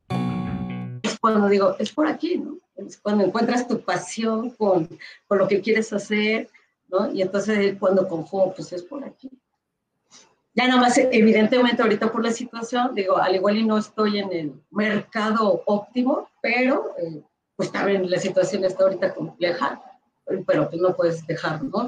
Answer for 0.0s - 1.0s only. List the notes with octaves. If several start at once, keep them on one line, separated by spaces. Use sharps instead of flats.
B1 C3 F#3 B3
F1 D#3
C2 F2 A2
B2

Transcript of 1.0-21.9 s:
es cuando digo, es por aquí, ¿no? Es cuando encuentras tu pasión con, con lo que quieres hacer, ¿no? Y entonces cuando conjugo, pues es por aquí. Ya nada más, evidentemente ahorita por la situación, digo, al igual y no estoy en el mercado óptimo, pero eh, pues también la situación está ahorita compleja pero pues no puedes dejar, ¿no?